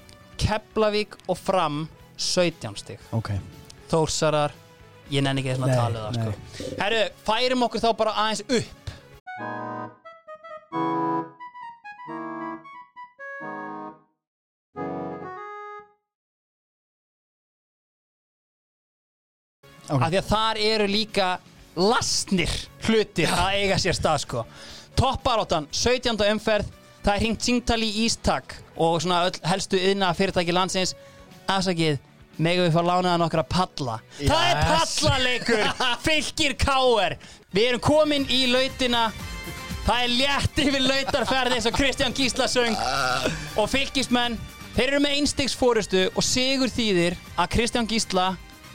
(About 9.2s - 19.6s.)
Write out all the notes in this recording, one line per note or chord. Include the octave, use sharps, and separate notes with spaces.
F#5
A#2 G#3 B3 D#4 G#5
E5
D#5
E5
D#5
C#3 E3 B3 E4 C#6
B5
B5
A#5
G#5
B5
D#3 A#3 E4 A#5
B5
C#6
B5
B5
C#5
D#3 G#3 B3 D#4
F#2 C#3 E3 B3 G#4
G#4
F#4
G#4